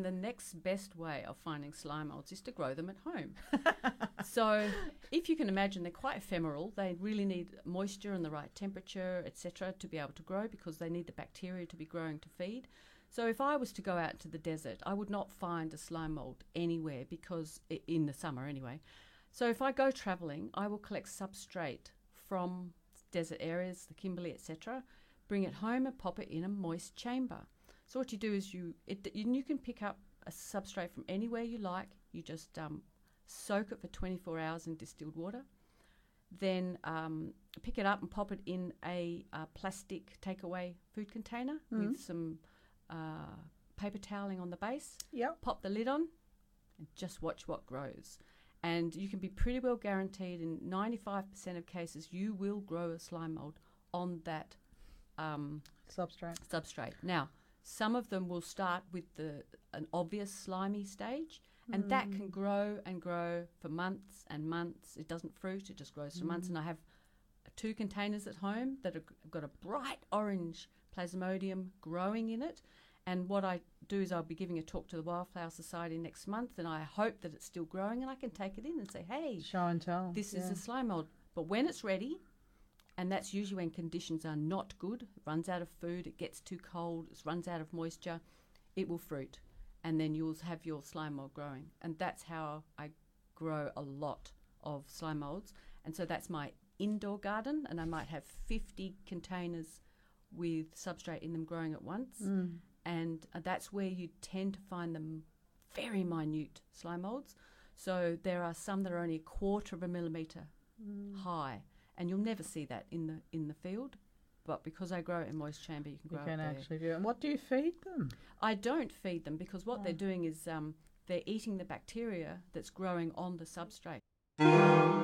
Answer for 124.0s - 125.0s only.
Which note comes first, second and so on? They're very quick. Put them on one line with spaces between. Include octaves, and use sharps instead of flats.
D#3 F4 E3 G3